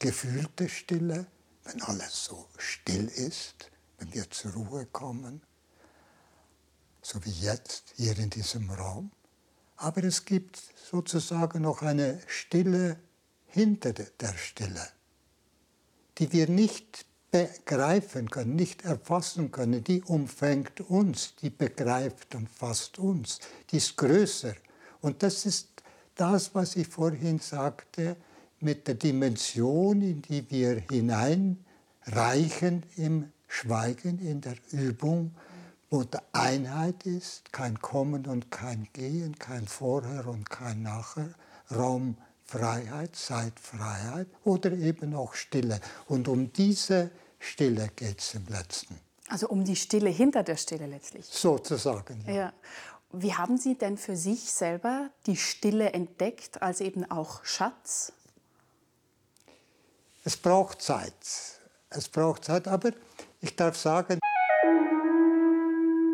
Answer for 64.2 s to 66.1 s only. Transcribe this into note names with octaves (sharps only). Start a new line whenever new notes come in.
G#5
F#5
D#5
E4
D#4
D#4
E4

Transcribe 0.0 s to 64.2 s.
gefühlte Stille, wenn alles so still ist, wenn wir zur Ruhe kommen so wie jetzt hier in diesem Raum. Aber es gibt sozusagen noch eine Stille hinter der Stille, die wir nicht begreifen können, nicht erfassen können. Die umfängt uns, die begreift und fasst uns, die ist größer. Und das ist das, was ich vorhin sagte, mit der Dimension, in die wir hineinreichen im Schweigen, in der Übung, wo die Einheit ist, kein Kommen und kein Gehen, kein Vorher und kein Nachher, Raumfreiheit, Zeitfreiheit oder eben auch Stille. Und um diese Stille geht es im letzten. Also um die Stille hinter der Stille letztlich. Sozusagen. Ja. ja. Wie haben Sie denn für sich selber die Stille entdeckt, als eben auch Schatz? Es braucht Zeit. Es braucht Zeit, aber ich darf sagen,